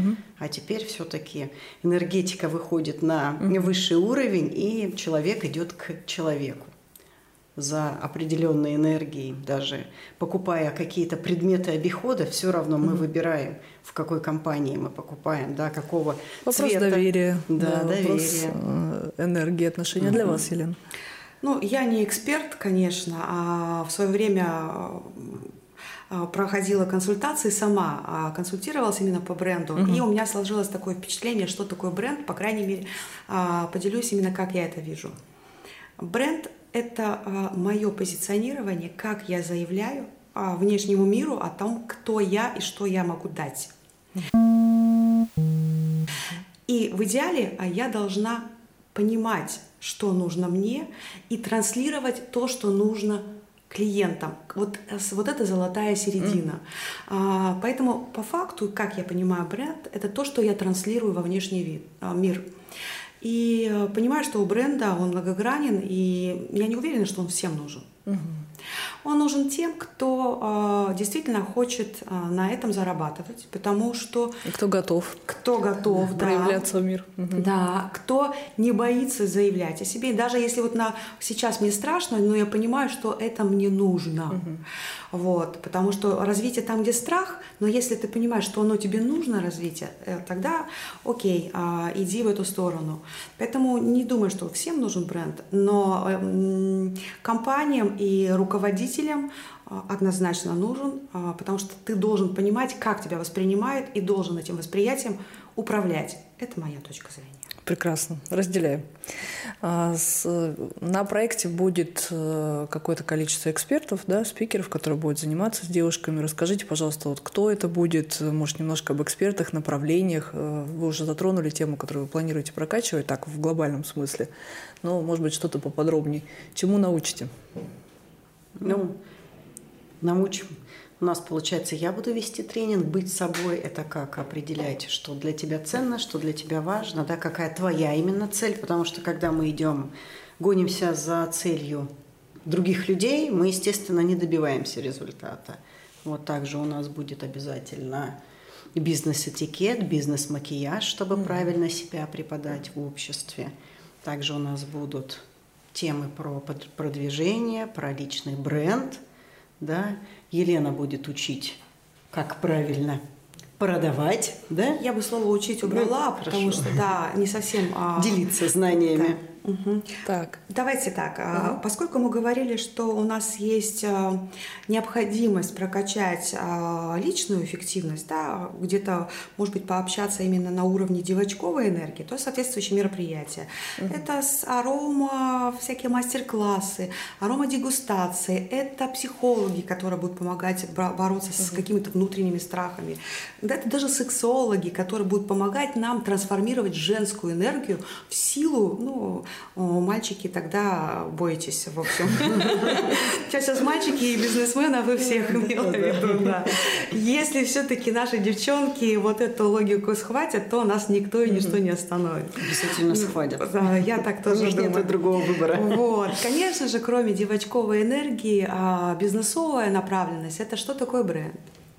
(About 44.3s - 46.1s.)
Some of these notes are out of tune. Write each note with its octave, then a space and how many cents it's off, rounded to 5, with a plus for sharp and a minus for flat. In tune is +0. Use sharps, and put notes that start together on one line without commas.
A#3 -40
D#3 +30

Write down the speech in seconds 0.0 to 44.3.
Угу. А теперь все-таки энергетика выходит на угу. высший уровень, и человек идет к человеку за определенной энергией, даже покупая какие-то предметы обихода, все равно мы выбираем, в какой компании мы покупаем, да, какого вопрос цвета. доверия. Да, да доверия. Вопрос э, энергии, отношения угу. для вас, Елена. Ну, я не эксперт, конечно, а в свое время а, проходила консультации сама, а консультировалась именно по бренду. Угу. И у меня сложилось такое впечатление, что такое бренд, по крайней мере, а, поделюсь именно как я это вижу. Бренд– это мое позиционирование, как я заявляю внешнему миру о том, кто я и что я могу дать.